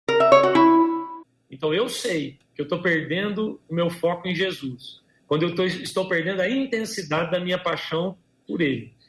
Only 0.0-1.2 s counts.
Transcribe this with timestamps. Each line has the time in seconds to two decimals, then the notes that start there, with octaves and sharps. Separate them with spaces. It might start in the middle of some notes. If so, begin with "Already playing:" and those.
0.08 A#4
0.20 E5
0.32 C#5
0.43 F#4
0.55 E4